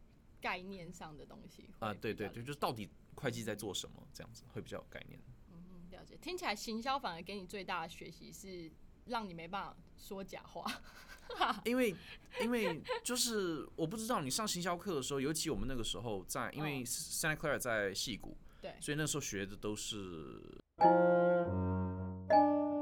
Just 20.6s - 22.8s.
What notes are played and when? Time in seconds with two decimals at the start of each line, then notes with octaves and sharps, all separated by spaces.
20.81 F3 E4 D#5 G#5
21.49 F#2
22.30 D4 D#5 G#5